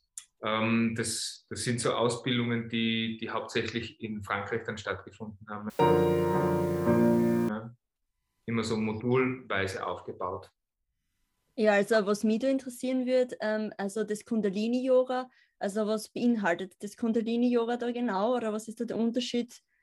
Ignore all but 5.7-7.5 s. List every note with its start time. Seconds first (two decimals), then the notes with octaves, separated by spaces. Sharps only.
5.79 F#2 D3 F3 A#4 A#5
6.33 F#2 D3 F3
6.86 A#2 F3 A#3 D4